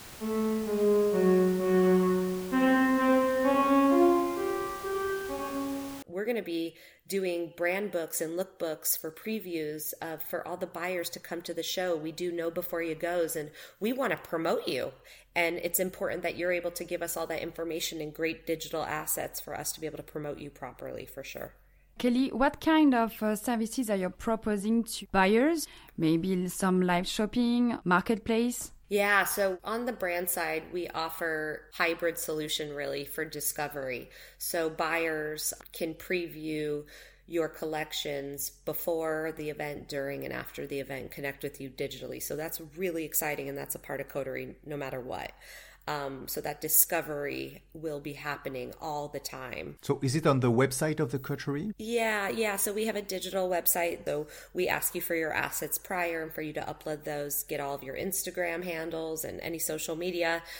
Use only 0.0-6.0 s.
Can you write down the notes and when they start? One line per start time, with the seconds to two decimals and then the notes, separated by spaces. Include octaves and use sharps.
0.21 A3
0.67 G#3
1.13 F#3
1.59 F#3
2.52 C4
2.98 C4
3.45 C#4
3.91 F4
4.37 G4
4.83 G4
5.29 C#4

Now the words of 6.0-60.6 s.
We're going to be doing brand books and lookbooks for previews uh, for all the buyers to come to the show. We do know before you goes, and we want to promote you. And it's important that you're able to give us all that information and great digital assets for us to be able to promote you properly for sure. Kelly, what kind of uh, services are you proposing to buyers? Maybe some live shopping, marketplace? Yeah, so on the brand side, we offer hybrid solution really for discovery. So buyers can preview your collections before the event, during, and after the event, connect with you digitally. So that's really exciting, and that's a part of Coterie no matter what. Um, so that discovery will be happening all the time. So is it on the website of the coterie? Yeah, yeah. So we have a digital website, though we ask you for your assets prior and for you to upload those, get all of your Instagram handles and any social media